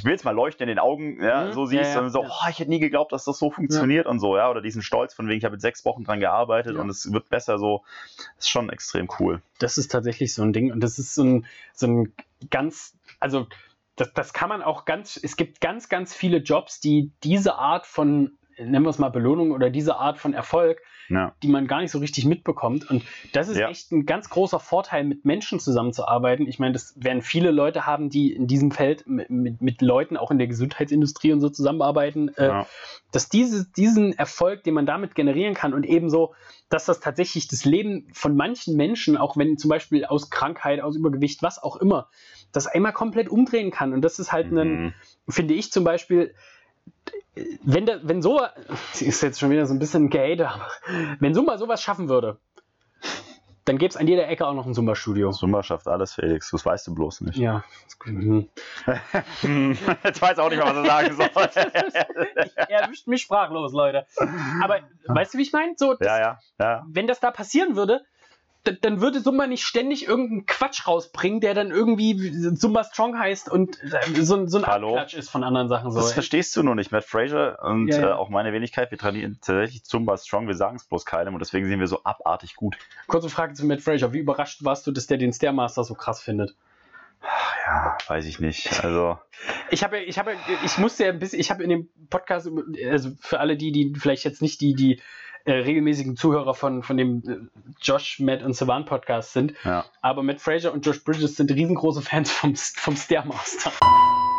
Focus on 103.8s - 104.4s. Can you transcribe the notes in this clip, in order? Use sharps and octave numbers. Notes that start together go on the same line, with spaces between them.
B5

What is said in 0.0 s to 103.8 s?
will jetzt mal leuchten in den Augen, ja, Mhm. so siehst, Ja, ja, und so, ja. oh, ich hätte nie geglaubt, dass das so funktioniert und so, ja. Oder diesen Stolz von wegen, ich habe jetzt sechs Wochen dran gearbeitet Ja. und es wird besser so. ist schon extrem cool. Das ist tatsächlich so ein Ding und das ist so ein, so ein ganz, also das, das kann man auch ganz, es gibt ganz, ganz viele Jobs, die diese Art von, nennen wir es mal Belohnung oder diese Art von Erfolg, Ja. die man gar nicht so richtig mitbekommt. Und das ist Ja. echt ein ganz großer Vorteil, mit Menschen zusammenzuarbeiten. Ich meine, das werden viele Leute haben, die in diesem Feld mit, mit, mit Leuten auch in der Gesundheitsindustrie und so zusammenarbeiten, äh, Ja. dass diese, diesen Erfolg, den man damit generieren kann und ebenso, dass das tatsächlich das Leben von manchen Menschen, auch wenn zum Beispiel aus Krankheit, aus Übergewicht, was auch immer, das einmal komplett umdrehen kann. Und das ist halt ein, Mhm. finde ich zum Beispiel, wenn, da, wenn so, ist jetzt schon wieder so ein bisschen Gehate, aber wenn so mal sowas schaffen würde, dann gäbe es an jeder Ecke auch noch ein Zumba-Studio. Summa schafft alles, Felix. Das weißt du bloß nicht. Ja, Jetzt weiß auch nicht mehr, was er sagen soll. er erwischt mich sprachlos, Leute. Aber weißt du, wie ich meine? So, das, ja, ja, ja. wenn das da passieren würde, dann würde Sumba nicht ständig irgendeinen Quatsch rausbringen, der dann irgendwie Sumba Strong heißt und äh, so, ein- so ein Hallo? Abklatsch ist von anderen Sachen. So. Das verstehst du nur nicht. Matt Fraser und Ja, ja. Äh, auch meine Wenigkeit, wir trainieren tatsächlich Zumba Strong, wir sagen es bloß keinem und deswegen sind wir so abartig gut. Kurze Frage zu Matt Fraser. Wie überrascht warst du, dass der den Stairmaster so krass findet? Ja, weiß ich nicht. Also, Ich habe, ich habe, ich musste ja ein bisschen, ich habe in dem Podcast, also für alle die, die vielleicht jetzt nicht die, die äh, regelmäßigen Zuhörer von, von dem äh, Josh, Matt und Savan Podcast sind, ja. aber Matt Fraser und Josh Bridges sind riesengroße Fans vom, vom Stairmaster.